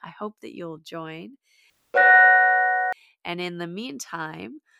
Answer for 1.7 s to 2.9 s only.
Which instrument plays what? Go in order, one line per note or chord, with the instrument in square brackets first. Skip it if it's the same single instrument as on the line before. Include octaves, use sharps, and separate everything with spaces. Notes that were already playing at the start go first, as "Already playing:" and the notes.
[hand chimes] B4 C#5 F#5 F#6 A#6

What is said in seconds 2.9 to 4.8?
And in the meantime,